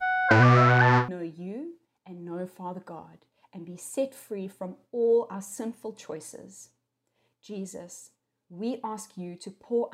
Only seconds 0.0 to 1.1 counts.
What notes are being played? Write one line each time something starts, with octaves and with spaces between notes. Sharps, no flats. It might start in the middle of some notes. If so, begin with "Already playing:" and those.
Already playing: F#5
A2 B4
B2 D5
E5
F#5
A5